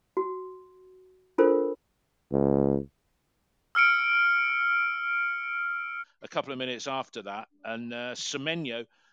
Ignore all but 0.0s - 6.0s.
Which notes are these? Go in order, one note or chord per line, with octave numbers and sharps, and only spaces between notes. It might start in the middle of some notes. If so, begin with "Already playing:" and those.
F#4
D4 F4 A4 A#4 C5
C#2
E6 F6 C#7 D7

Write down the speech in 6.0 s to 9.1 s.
a couple of minutes after that, and uh, Semenyo,